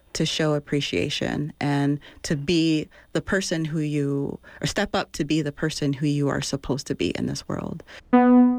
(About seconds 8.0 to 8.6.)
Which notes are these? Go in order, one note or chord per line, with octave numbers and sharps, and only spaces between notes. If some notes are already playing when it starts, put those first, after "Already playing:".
B3